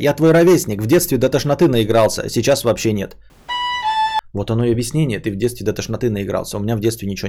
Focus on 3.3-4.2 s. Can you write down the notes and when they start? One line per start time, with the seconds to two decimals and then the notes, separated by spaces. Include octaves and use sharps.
3.49 B5
3.84 A5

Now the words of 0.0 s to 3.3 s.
Я твой ровесник, в детстве до тошноты наигрался, сейчас вообще нет.